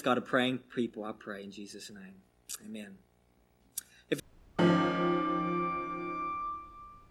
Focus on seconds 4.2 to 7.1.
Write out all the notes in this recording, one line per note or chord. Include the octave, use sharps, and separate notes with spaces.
D#3 F3 C#4 D6